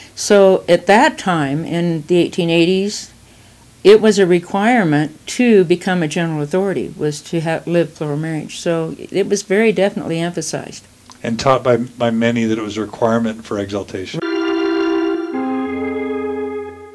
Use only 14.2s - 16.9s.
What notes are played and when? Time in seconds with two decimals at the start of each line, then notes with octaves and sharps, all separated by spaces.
14.22 E4 F4 G4 F6
15.33 C4 G#4
15.67 F2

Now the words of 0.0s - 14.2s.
So at that time, in the 1880s, it was a requirement to become a general authority was to have, live plural marriage. So it was very definitely emphasized. And taught by, by many that it was a requirement for exaltation.